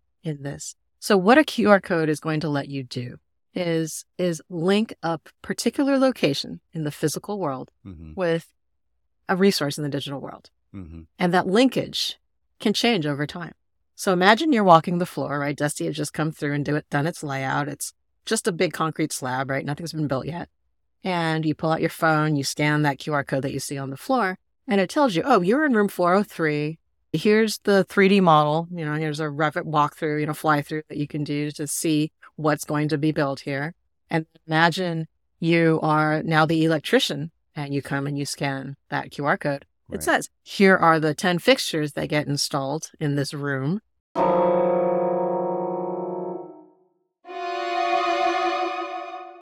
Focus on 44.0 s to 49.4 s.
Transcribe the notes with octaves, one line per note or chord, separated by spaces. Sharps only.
D#3 F3 F#3 E4
F4 F#4 D5 F#5 D#6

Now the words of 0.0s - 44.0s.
in this. So what a QR code is going to let you do is is link up particular location in the physical world Mhm. with a resource in the digital world. Mhm. And that linkage can change over time. So imagine you're walking the floor, right? Dusty has just come through and do it, done its layout. It's just a big concrete slab, right? Nothing's been built yet. And you pull out your phone, you scan that QR code that you see on the floor, and it tells you, oh, you're in room 403. Here's the 3D model. You know, here's a Revit walkthrough, you know, fly through that you can do to see what's going to be built here. And imagine you are now the electrician and you come and you scan that QR code. It says, here are the 10 fixtures that get installed in this room,